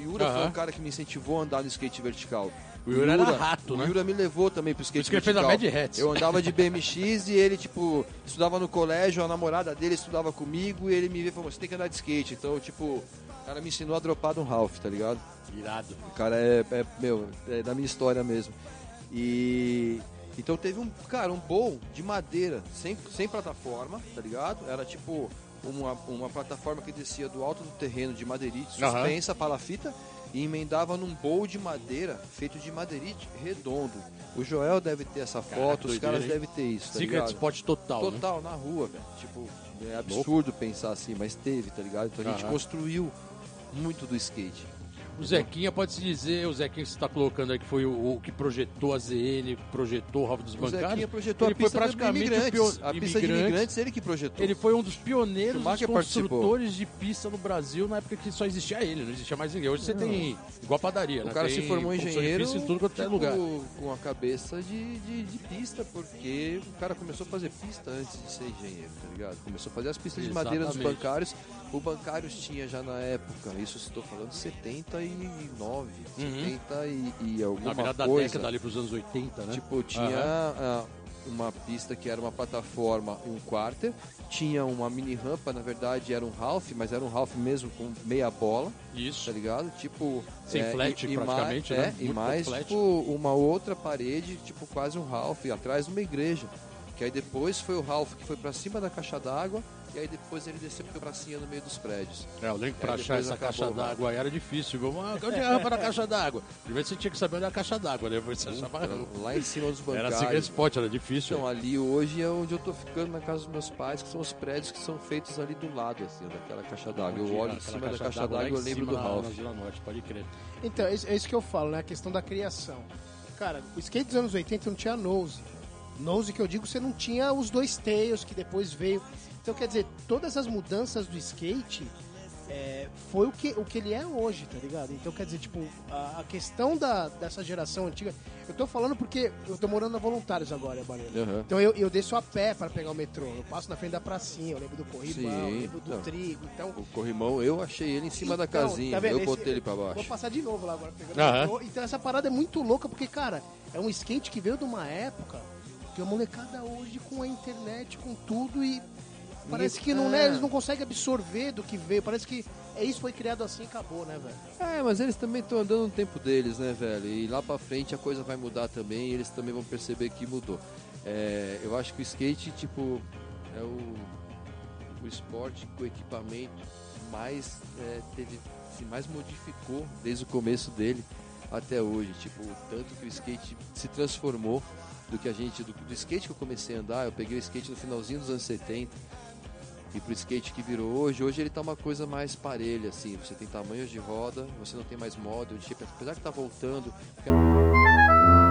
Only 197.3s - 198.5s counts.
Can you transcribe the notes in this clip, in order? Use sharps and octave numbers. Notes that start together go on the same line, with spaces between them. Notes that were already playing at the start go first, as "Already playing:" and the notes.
Already playing: E2
C6
A5
G#5
E5
F2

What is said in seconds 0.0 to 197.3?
O Yura foi Aham. o cara que me incentivou a andar no skate vertical. O Yura era rato, o né? Yura me levou também pro skate isso que ele fez a vertical. Mad Hats. Eu andava de BMX e ele, tipo, estudava no colégio, a namorada dele estudava comigo e ele me viu e falou, você tem que andar de skate. Então, tipo, o cara me ensinou a dropar de um Ralph, tá ligado? Irado. O cara é, é, meu, é da minha história mesmo. E então teve um, cara, um bowl de madeira, sem, sem plataforma, tá ligado? Era tipo uma, uma plataforma que descia do alto do terreno de madeirite, suspensa, palafita, e emendava num bowl de madeira feito de madeirite redondo. O Joel deve ter essa Caraca, foto, os caras devem ter isso, tá Secret ligado? spot total, né? Total, na rua, velho. Tipo, é absurdo pensar assim, mas teve, tá ligado? Então a gente Aham. construiu muito do skate. O Zequinha, pode-se dizer, o Zequinha que você está colocando aí, que foi o, o que projetou a ZN, projetou o Ralph dos O Bancários. Zequinha projetou ele a pista foi praticamente de imigrantes. A pista de imigrantes, ele que projetou. Ele foi um dos pioneiros dos construtores de pista no Brasil na época que só existia ele, não existia mais ninguém. Hoje você tem igual padaria, né? O cara Tem se formou engenheiro em tudo quanto é tipo, lugar. com a cabeça de, de, de pista, porque o cara começou a fazer pista antes de ser engenheiro, tá ligado? Começou a fazer as pistas de madeira dos Exatamente. bancários. O bancários tinha já na época, isso estou falando 79, 70 e, e Na alguma virada da coisa. década ali pros anos 80, né? Tipo, tinha ah, uma pista que era uma plataforma e um quarter, tinha uma mini rampa, na verdade era um half, mas era um half mesmo com meia bola, tá Isso. ligado? Tipo. Sem flat, praticamente, mais, né? É, e mais, flat. tipo, uma outra parede, tipo, quase um half, atrás de uma igreja. Que aí depois foi o Ralph que foi pra cima da caixa d'água, e aí depois ele desceu pra pracinha no meio dos prédios. É, eu lembro que pra Aí achar essa acabou, caixa mano. d'água aí era difícil. Vamos, ah, onde é a rampa da caixa d'água? Primeiro você tinha que saber onde é a caixa d'água, né? Depois você achava a rampa. Lá em cima dos Era bancários. secret spot, era difícil. Então, ali hoje é onde eu tô ficando na casa dos meus pais, que são os prédios que são feitos ali do lado, assim, daquela caixa d'água. Eu olho Aquela cima da caixa d'água e em eu lembro do Ralph. Norte, pode crer. Então, é isso- é isso que eu falo, né? A questão da criação. Cara, o skate dos anos 80 não tinha nose. Nose que eu digo, você não tinha os dois tails que depois veio. Então, quer dizer, todas as mudanças do skate é, foi o que, o que ele é hoje, tá ligado? Então, quer dizer, tipo, a, a questão da, dessa geração antiga. Eu tô falando porque eu tô morando na Voluntários agora, Barreiro. Aham. Então eu, eu desço a pé para pegar o metrô. Eu passo na frente da pracinha, eu lembro do corrimão, eu Sim, lembro do então. trigo. Então, O corrimão, eu achei ele em cima da então, casinha, tá vendo? eu Esse- botei ele pra Vou baixo. passar de novo lá agora pegando Aham. o metrô. Então essa parada é muito louca porque, cara, é um skate que veio de uma época que a molecada hoje com a internet, com tudo e parece que não, né, É. eles não conseguem absorver do que veio. Parece que é isso foi criado assim e acabou, né, velho? É, mas eles também estão andando no tempo deles, né, velho? E lá pra frente a coisa vai mudar também e eles também vão perceber que mudou. É, eu acho que o skate, tipo, é o. o esporte com o equipamento mais é, teve se mais modificou desde o começo dele até hoje. Tipo, tanto que o skate se transformou do que a gente. Do, do skate que eu comecei a andar, eu peguei o skate no finalzinho dos anos 70 e pro skate que virou hoje, hoje ele tá uma coisa mais parelha, assim, você tem tamanhos de roda, você não tem mais modo, tipo, apesar que tá voltando, porque